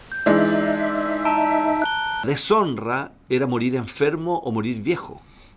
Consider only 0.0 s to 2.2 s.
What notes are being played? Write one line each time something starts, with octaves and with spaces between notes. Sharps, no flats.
G6
E3 G#3 D4 D#4 E5
A5 A#5 D7
F#6 G7